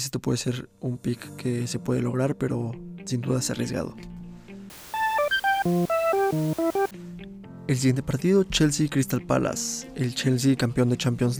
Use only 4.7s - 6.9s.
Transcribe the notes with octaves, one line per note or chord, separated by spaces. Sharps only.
A5
D5
G6
G5
F3
E5
G4
D#3
E4
G4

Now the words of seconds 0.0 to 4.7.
esto puede ser un pick que se puede lograr, pero sin duda es arriesgado.